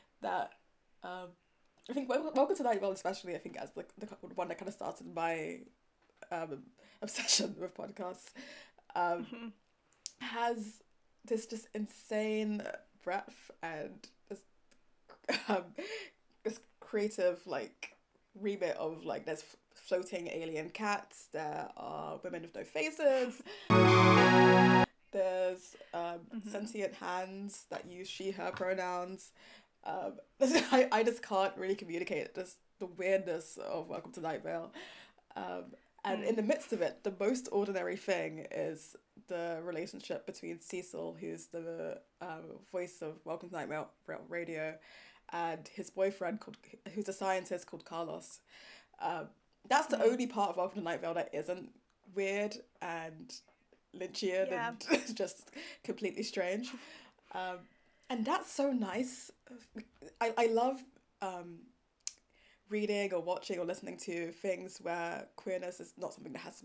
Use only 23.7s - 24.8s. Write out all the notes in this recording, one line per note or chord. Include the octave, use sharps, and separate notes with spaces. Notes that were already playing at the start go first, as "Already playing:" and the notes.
Already playing: A2 F#3 C#6 D#6
C6 D6
B2 F#3 G#5 A#5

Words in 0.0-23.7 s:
that um, I think Welcome to Night Vale, especially, I think, as the, the one that kind of started my um, obsession with podcasts, um, mm-hmm. has this just insane breadth and this, um, this creative, like, remit of, like, there's floating alien cats, there are women with no faces,